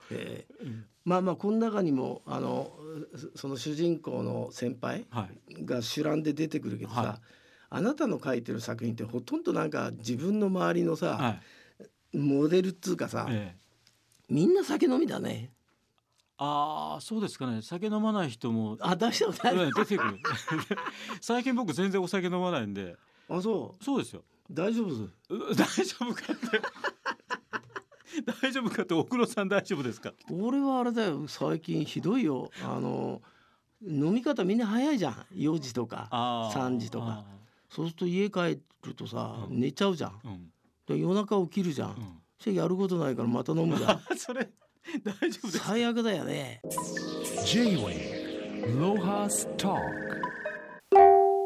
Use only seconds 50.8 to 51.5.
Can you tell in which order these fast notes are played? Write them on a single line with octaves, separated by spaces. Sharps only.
G4 G5 F5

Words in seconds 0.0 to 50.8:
えー、うん、まあまあこの中にもあのその主人公の先輩が主覧で出てくるけどさ、はい、あなたの書いてる作品ってほとんどなんか自分の周りのさ、はい、モデルっつうかさ、ええ、みんな酒飲みだね。ああそうですかね。酒飲まない人もあ出したことない出てくる。最近僕全然お酒飲まないんで。あそう。そうですよ大丈夫大丈夫かって。大丈夫かって奥野さん大丈夫ですか俺はあれだよ最近ひどいよ。あの飲み方みんな早いじゃん。4時とか3時とか。そうすると家帰るとさ、うん、寝ちゃうじゃん、うん、で夜中起きるじゃん、うん、それやることないからまた飲むじゃん。それ大丈夫です最悪だよね。J-Way ロハスター